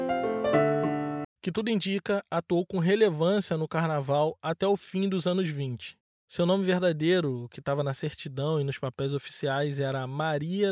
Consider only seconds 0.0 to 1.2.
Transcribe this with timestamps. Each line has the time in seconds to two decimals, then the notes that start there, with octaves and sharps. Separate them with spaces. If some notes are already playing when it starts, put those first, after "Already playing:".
Already playing: F3 C4
0.09 F5
0.23 A3
0.44 D5
0.53 D3 E5
0.83 D3